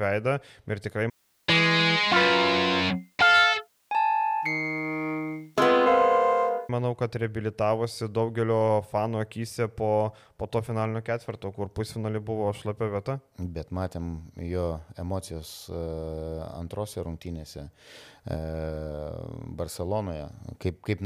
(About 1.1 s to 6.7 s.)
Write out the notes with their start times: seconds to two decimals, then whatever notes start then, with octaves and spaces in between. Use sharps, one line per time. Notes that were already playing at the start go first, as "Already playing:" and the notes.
1.49 E3 G#3
2.12 F#2 F4 B4
3.21 A4 F5
3.91 G#5 A5
4.45 D#3 C7 C#7
5.58 G#3 B3 C4 F4 E6
5.86 A#4 C5 F5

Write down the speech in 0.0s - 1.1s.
veidą ir tikrai